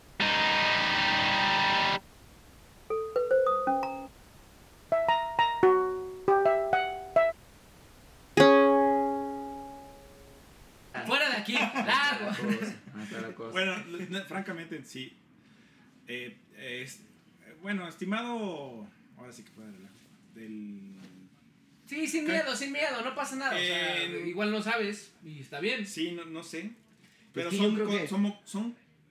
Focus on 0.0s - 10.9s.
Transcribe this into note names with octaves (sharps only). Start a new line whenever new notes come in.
G3 D#4
A4
B4
C5
D#6
C#4
A#5
E5
A#5
A#5
F#4
G4
E5
F#5
E5
C#4 G#4